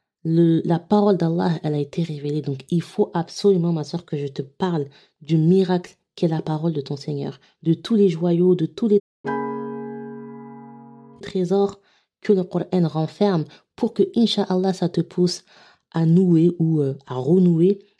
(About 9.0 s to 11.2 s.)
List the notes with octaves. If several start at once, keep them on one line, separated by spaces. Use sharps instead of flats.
C#3 A#3 G#4 G#5 B5 G6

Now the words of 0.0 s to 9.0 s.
le, la parole d'Allah, elle a été révélée. Donc, il faut absolument, ma soeur, que je te parle du miracle qu'est la parole de ton Seigneur, de tous les joyaux, de tous les